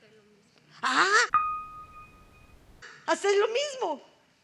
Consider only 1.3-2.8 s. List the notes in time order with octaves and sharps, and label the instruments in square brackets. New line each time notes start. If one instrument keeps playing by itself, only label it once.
[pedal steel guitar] D#6